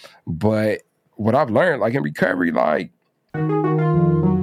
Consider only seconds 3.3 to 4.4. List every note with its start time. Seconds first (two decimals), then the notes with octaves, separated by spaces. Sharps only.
3.34 D#3 F#4
3.49 G#4
3.64 D#3 F#4
3.78 F4
3.94 F2
4.23 F#3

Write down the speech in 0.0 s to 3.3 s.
But what I've learned, like in recovery, like